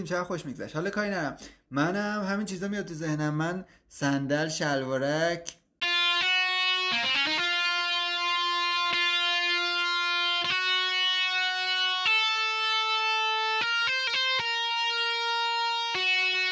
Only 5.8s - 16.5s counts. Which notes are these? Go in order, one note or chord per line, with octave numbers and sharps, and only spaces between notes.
F4
F#4
A#3
C4
C#4
D#4
F4
F4
F4
F#4
A4
A#4
C5
A#4
C5
A#4
F#4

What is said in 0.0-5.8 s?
چقدر خوش میگذشت. حالا کاری ندارم. منم همین چیزا میاد تو ذهنم. من صندل شلوارک